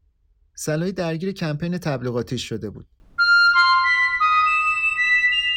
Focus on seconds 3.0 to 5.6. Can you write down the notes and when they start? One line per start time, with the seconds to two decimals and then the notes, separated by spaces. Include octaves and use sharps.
3.18 F6
3.55 C6
3.84 B6
4.20 D#6
4.46 E7
4.97 B6
5.32 F7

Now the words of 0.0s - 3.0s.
سلایی درگیر کمپین تبلیغاتیش شده بود.